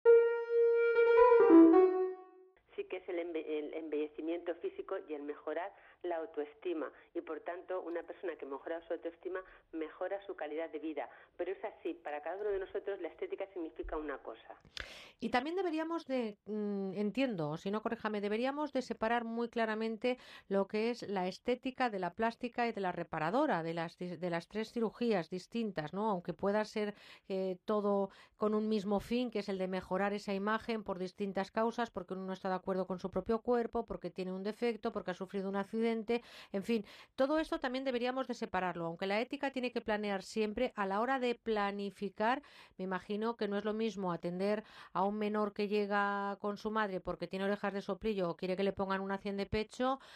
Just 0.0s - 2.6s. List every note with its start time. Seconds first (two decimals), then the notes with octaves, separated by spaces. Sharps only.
0.05 A#4
0.95 A#4
1.06 A#4
1.17 B4
1.29 A#4
1.40 G4
1.50 E4
1.73 F#4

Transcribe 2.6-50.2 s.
sí que es el, embellecimiento físico y el mejorar la autoestima. Y por tanto, una persona que mejora su autoestima mejora su calidad de vida. Pero es así, para cada uno de nosotros la estética significa una cosa. Y también deberíamos de, mm, entiendo, si no corréjame, deberíamos de separar muy claramente lo que es la estética de la plástica y de la reparadora, de las, de las tres cirugías distintas, ¿no? Aunque pueda ser eh, todo con un mismo fin, que es el de mejorar esa imagen por distintas causas, porque uno no está de acuerdo con su propio cuerpo, porque tiene un defecto, porque ha sufrido un accidente, en fin, todo esto también deberíamos de separarlo, aunque la ética tiene que planear siempre a la hora de planificar, me imagino que no es lo mismo atender a un menor que llega con su madre porque tiene orejas de soplillo o quiere que le pongan una cien de pecho